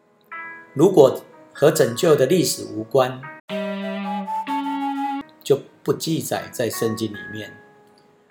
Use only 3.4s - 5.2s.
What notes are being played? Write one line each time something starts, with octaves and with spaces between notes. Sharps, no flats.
G3 D#5
E5
G#5
A5
C#4 A5
A5
G#5
G#5